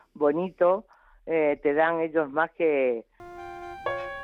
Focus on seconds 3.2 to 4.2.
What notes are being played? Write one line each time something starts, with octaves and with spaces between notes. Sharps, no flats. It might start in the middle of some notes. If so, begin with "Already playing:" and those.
Already playing: F4
G5
G5
F4 C#5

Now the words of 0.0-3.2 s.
bonito, eh, te dan ellos más que,